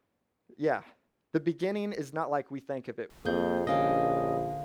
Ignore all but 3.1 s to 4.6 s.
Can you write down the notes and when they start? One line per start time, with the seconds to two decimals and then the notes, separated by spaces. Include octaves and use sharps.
3.25 F2 A#3 G#4 G6
3.67 A#1 D3 C#4 G4 D#5 F5 G5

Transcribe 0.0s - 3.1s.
yeah, the beginning is not like we think of it.